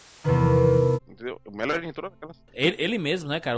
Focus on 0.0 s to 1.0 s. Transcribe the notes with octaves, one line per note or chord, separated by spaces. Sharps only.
E2 C3 D#3 B4